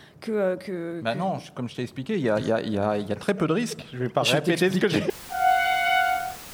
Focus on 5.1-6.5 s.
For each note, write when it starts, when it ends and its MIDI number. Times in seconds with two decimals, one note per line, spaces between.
5.32 6.37 77
5.32 6.37 78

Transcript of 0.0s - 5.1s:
que. euh, que Bah que- non, je- comme je t'ai expliqué, il y a, il y a- il y a- il y a très peu de risques. Je vais pas Je répéter ce que j'ai.